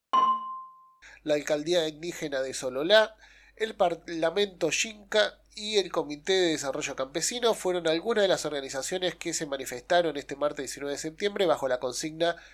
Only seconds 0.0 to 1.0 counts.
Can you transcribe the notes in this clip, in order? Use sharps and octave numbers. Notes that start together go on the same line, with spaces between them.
C6